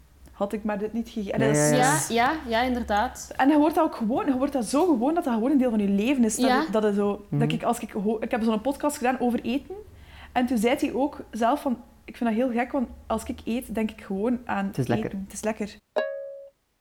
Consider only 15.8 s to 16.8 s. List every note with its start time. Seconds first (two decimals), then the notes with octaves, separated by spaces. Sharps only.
15.96 C#5 D#5